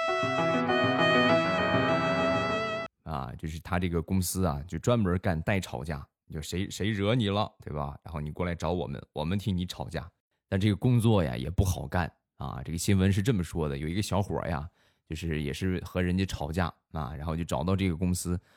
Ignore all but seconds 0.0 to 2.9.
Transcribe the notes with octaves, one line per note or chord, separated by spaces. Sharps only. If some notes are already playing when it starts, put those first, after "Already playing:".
Already playing: E5
F#4
C3
E3
B3
F#4 D#5
C3
E3 D#5
B3
E3 E5
F#1
E2 D#5
C3
E3 E5
F#1
E2
C3
A3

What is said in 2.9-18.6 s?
啊，就是他这个公司啊，就专门干代吵架，就谁谁惹你了，对吧？然后你过来找我们，我们替你吵架。但这个工作呀也不好干啊！这个新闻是这么说的：有一个小伙呀，就是也是和人家吵架啊，然后就找到这个公司